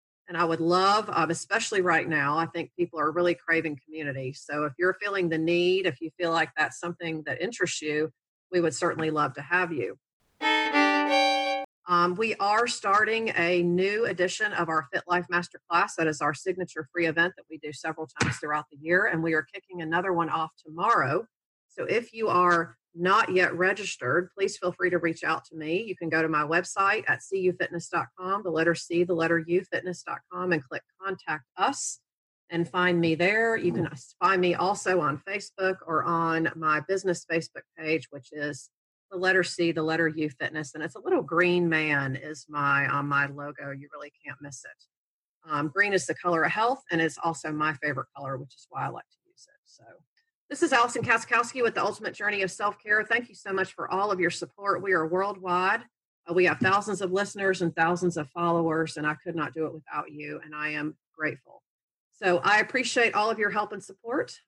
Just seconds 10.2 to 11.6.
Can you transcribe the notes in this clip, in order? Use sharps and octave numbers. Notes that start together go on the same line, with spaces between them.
D#4 A4
D4 G4
C#5 G5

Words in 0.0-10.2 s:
And I would love, um, especially right now, I think people are really craving community. So if you're feeling the need, if you feel like that's something that interests you, we would certainly love to have you.